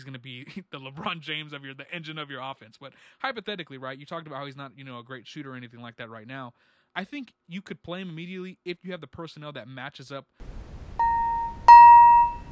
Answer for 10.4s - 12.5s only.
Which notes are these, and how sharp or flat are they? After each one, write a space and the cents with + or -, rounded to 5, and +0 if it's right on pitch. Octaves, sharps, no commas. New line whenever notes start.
A#5 -10
A#5 +30